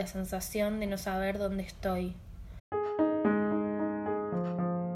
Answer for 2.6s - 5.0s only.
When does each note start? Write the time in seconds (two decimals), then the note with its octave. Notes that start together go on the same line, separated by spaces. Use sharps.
2.72 G#4
2.99 D#4
3.25 G#3
3.51 D#4
3.79 D#4
4.06 G#4
4.32 F3
4.58 F3